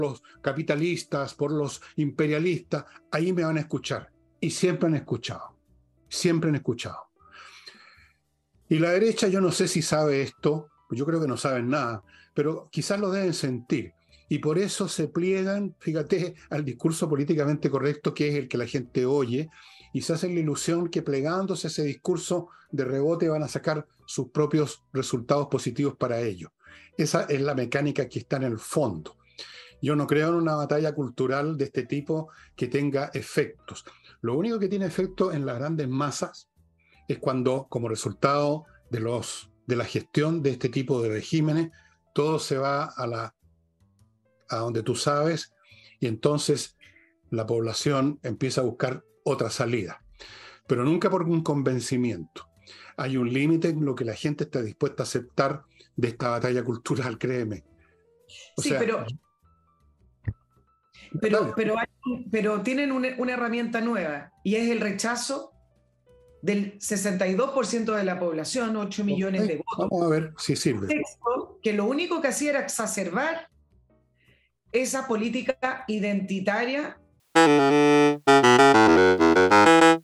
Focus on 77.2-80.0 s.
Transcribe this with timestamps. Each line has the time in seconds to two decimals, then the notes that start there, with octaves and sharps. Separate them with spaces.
77.35 E3
77.46 D3
77.58 C#3
77.70 D3
78.27 C#3
78.43 B2
78.58 C#3
78.74 A2
78.87 E2
78.97 F#2
79.20 E2
79.35 F#2
79.51 G#2
79.66 E3
79.81 E3